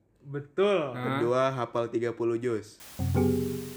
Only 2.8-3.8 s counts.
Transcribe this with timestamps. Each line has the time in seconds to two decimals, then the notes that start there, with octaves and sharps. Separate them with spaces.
2.99 F#2 C3
3.15 C#3 F#3 B3 G4 G#4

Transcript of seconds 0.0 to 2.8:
Betul. kedua hafal 30 juz.